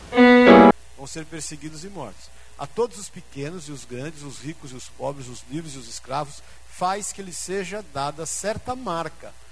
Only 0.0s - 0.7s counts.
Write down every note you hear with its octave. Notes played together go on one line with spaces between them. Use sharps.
B3
G3 A#3 E4 G#4 C#5